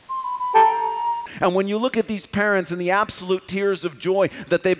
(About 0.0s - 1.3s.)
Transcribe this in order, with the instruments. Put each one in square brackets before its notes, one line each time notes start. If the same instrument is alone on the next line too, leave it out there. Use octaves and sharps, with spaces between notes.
[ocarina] C6
B5
B5
[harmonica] G4 A4 [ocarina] A#5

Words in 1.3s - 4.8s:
And when you look at these parents and the absolute tears of joy that they've